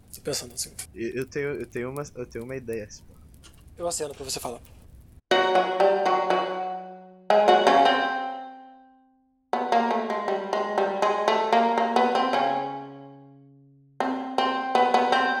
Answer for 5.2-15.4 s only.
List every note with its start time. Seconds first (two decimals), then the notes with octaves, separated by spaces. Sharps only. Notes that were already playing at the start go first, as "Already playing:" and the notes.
5.31 F#3 F#4
5.55 F#3 F#4
5.80 G3 G4
6.05 F#3 F#4
6.30 F#3 F#4
7.30 G#3 G#4
7.48 F#3 F#4
7.67 C#3 C#4
7.85 C4
9.53 B3
9.72 A#3
9.91 A3
10.10 G#3
10.28 G3
10.53 G#3
10.78 G3
11.02 G#3
11.28 A3
11.53 A#3
11.78 A#3
11.96 B3
12.15 C4
12.33 C#3 C#4
14.00 C4
14.38 C4
14.75 B3
14.94 B3
15.12 C4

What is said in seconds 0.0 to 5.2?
Tô pensando assim. Eu, eu tenho, eu, tenho uma, eu tenho uma ideia. assim. Eu aceno pra você falar.